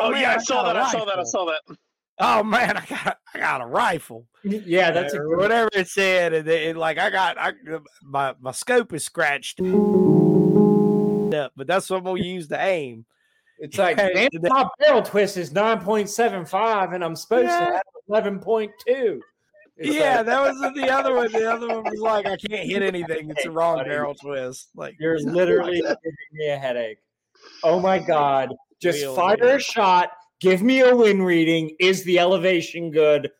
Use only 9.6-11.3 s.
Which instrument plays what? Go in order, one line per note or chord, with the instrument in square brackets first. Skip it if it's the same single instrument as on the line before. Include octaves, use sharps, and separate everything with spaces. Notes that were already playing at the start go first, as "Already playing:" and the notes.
Already playing: [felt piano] F#3
G#3
F#3
D#3
F3
F#3
G#3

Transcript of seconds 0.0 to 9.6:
oh, man, yeah, I saw got a that. I saw that. I rifle. saw that. Oh man, I got I got a rifle. Yeah, that's a uh, or whatever it said, and it, like I got I my my scope is scratched